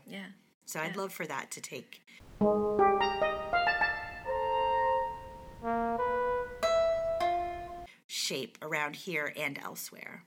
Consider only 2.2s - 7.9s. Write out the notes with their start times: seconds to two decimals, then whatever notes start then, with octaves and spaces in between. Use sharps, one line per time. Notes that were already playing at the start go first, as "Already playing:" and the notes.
2.41 G#3
2.79 G4
3.01 A#5
3.22 D#5
3.53 F5
3.67 A5
3.81 A5
4.26 A4 C5 A#5
5.64 A#3
5.98 B4
6.63 E5
7.20 F4